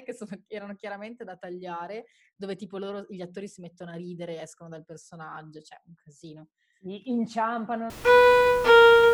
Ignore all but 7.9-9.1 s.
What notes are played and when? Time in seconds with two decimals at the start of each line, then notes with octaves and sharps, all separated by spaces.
8.04 B4
8.64 A#4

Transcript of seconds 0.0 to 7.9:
che sono, erano chiaramente da tagliare, dove tipo loro, gli attori si mettono a ridere escono dal personaggio, cioè un casino inciampano